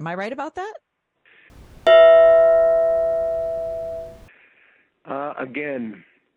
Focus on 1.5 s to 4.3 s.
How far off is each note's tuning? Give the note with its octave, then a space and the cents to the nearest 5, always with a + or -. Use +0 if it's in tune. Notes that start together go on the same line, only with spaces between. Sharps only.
F#4 +0 B4 +0 E5 +0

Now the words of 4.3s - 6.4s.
Uh, again,